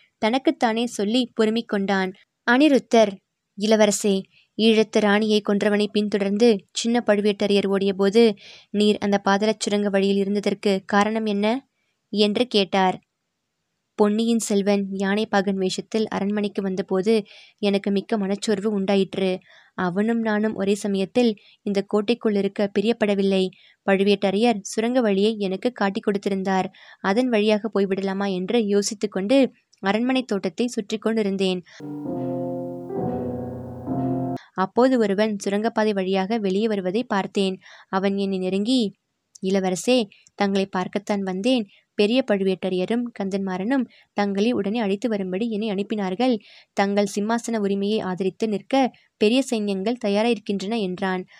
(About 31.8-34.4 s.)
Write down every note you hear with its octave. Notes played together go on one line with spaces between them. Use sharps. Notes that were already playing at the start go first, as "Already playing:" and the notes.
Already playing: D3 G3 A#4
F2 C3 F3
G4
F#1 E2 B2 F#3 F#4
C#2 C3 F3